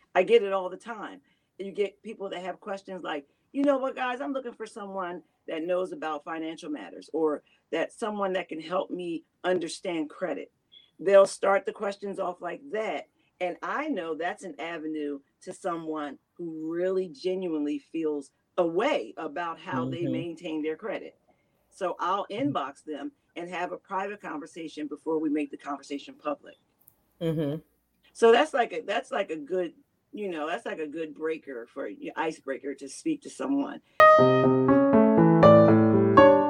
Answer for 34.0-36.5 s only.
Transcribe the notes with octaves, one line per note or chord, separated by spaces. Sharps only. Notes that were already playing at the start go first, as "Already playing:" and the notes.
Already playing: D#5
C3
C3
C#4
A3
E3
A2 D5
A2
G3
D4 C#5